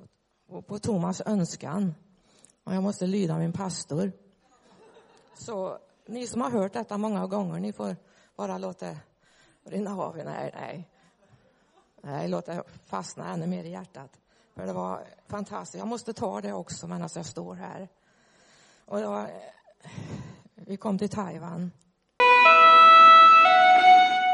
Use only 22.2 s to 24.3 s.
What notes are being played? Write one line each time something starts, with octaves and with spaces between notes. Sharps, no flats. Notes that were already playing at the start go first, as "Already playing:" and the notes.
Already playing: B4
E5
F#5
F#5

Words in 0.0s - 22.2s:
Och på Thomas önskan. Och jag måste lyda min pastor. Så ni som har hört detta många gånger, ni får bara låta det rinna av. Nej, nej. Nej, låt det fastna ännu mer i hjärtat. För det var fantastiskt. Jag måste ta det också medan jag står här. Och jag, vi kom till Taiwan